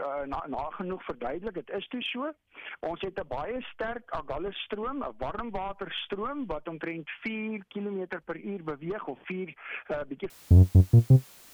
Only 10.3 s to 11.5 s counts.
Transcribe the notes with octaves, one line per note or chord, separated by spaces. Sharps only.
F2
F#2
F#2
A#2
C3